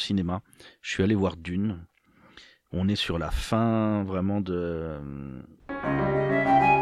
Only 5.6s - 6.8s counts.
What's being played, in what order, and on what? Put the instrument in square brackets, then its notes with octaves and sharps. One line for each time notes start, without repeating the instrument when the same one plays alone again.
[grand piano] C#4
[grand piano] C#2 [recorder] D#5
[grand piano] G3
[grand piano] C#3 [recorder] D#5
[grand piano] C#4 [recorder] E5
[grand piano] C#2 [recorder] G5
[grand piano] G3 [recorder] G#5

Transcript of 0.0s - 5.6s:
cinéma. Je suis allé voir Dune. On est sur la fin vraiment de,